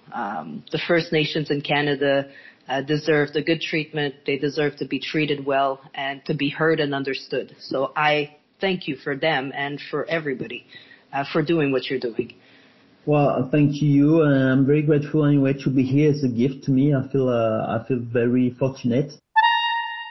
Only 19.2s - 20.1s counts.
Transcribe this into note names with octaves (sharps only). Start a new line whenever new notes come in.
A5
A#5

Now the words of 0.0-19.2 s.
Um, the First Nations in Canada uh, deserve the good treatment. They deserve to be treated well and to be heard and understood. So I thank you for them and for everybody uh, for doing what you're doing. Well, thank you. I'm very grateful anyway to be here. It's a gift to me. I feel uh, I feel very fortunate.